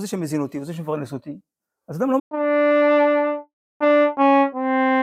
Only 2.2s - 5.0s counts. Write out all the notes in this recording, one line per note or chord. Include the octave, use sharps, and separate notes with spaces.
D4
D4
C#4
C4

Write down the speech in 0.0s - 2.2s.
זה שמזין אותי, הוא זה שמפרנס אותי, אז אדם לא